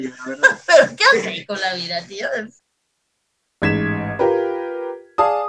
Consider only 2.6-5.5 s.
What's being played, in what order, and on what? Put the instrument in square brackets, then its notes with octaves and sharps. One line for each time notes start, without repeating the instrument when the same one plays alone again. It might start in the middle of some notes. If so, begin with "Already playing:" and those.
[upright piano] A1 G#2 G#6 B6 E7
F4 G4 A#4 B4
G#4 D5 F5 G#5 A5 D#6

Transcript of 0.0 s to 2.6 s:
yo, la verdad. ¿Pero qué hacéis con la vida, tío?